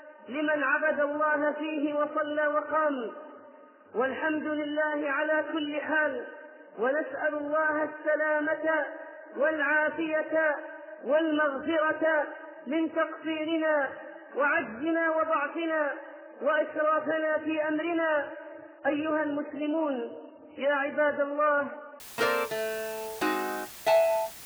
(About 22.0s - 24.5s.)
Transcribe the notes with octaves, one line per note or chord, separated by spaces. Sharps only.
A#3 C4 A4 A#4 C5 D5
A3
G#3 C4 D#4 F#4
E5 F#5 G#5 A5